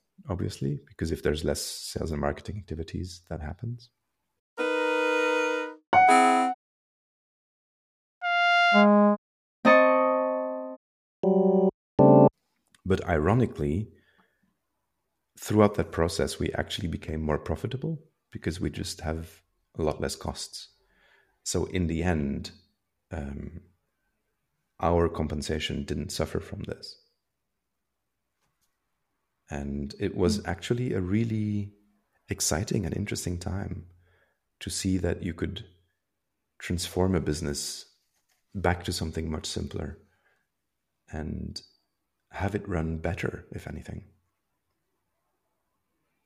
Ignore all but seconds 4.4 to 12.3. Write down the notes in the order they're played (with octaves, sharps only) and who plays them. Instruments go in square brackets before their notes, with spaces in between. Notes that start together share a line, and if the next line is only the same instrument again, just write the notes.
[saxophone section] D#4 A#4 B4
[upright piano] F#5
[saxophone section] C4 E4 G#4
[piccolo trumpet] F5
[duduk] G#3
[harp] C4 D#5 A5 C#6
[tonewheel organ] F#3 G3
C#3 G3 A3 C4 D4